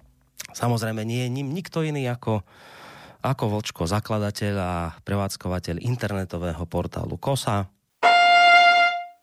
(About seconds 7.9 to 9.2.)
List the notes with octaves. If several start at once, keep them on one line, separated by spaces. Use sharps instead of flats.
F5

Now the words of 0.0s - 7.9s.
Samozrejme nie je ním nikto iný ako ako Vlčko, zakladateľ a prevádzkovateľ internetového portálu KOSA,